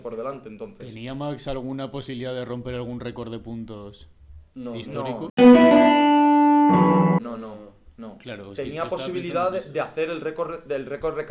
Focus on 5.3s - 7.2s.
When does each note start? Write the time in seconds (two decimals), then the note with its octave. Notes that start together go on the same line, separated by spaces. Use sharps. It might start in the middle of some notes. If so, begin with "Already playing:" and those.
5.38 B3
5.55 E4
5.71 D4
6.69 F#2 E3